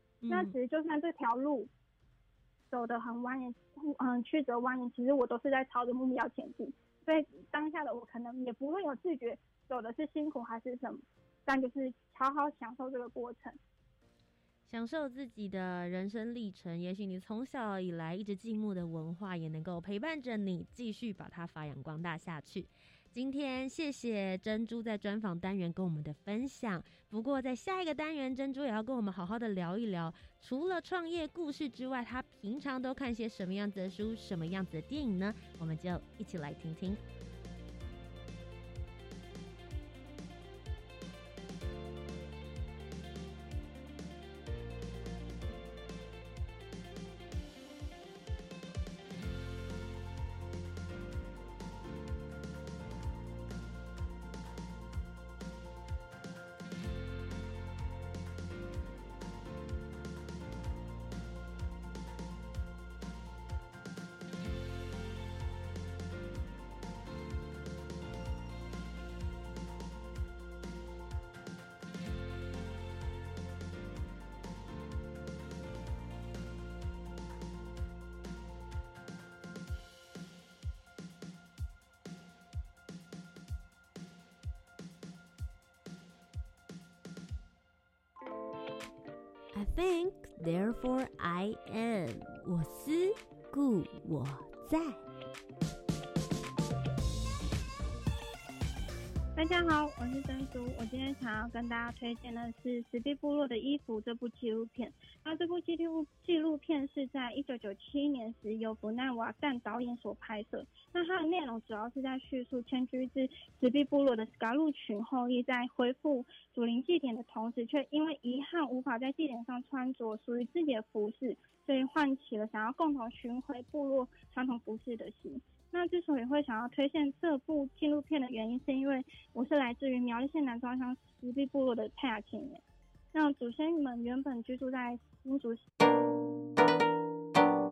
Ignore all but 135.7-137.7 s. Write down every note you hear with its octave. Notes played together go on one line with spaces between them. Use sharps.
B2 A#3 D4 A#4
E3 B3 D4 A#4
B4
A#4
A#2 F#3 B3 D4 G4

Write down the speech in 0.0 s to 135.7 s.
那其实就算这条路走得很蜿蜒，嗯，曲折蜿蜒，其实我都是在朝着目标前进。所以当下的我可能也不会有自觉走的是辛苦还是什么，但就是好好享受这个过程，享受自己的人生历程。也许你从小以来一直静默的文化，也能够陪伴着你继续把它发扬光大下去。今天谢谢珍珠在专访单元跟我们的分享。不过在下一个单元，珍珠也要跟我们好好的聊一聊，除了创业故事之外，他平常都看些什么样子的书、什么样子的电影呢？我们就一起来听听。想要跟大家推荐的是《石壁部落的衣服》这部纪录片。那这部纪录纪录片是在一九九七年时由弗奈瓦赞导演所拍摄。那它的内容主要是在叙述迁居至石壁部落的斯卡路群后裔在恢复祖灵祭典的同时，却因为遗憾无法在祭典上穿着属于自己的服饰，所以唤起了想要共同寻回部落传统服饰的心。那之所以会想要推荐这部纪录片的原因，是因为我是来自于苗栗县南庄乡石壁部落的泰雅青年。那祖先们原本居住在新竹